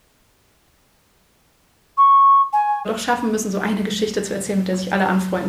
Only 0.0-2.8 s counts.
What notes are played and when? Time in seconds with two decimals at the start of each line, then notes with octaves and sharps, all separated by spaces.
1.97 C#6
2.53 G#5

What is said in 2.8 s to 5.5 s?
doch schaffen müssen, so eine Geschichte zu erzählen, mit der sich alle anfreunden.